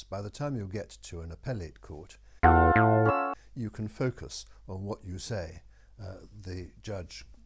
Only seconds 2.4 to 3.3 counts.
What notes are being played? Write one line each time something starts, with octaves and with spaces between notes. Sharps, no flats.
E2 F4 A4 F#5
A2
C#4 E6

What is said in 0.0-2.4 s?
By the time you get to an appellate court,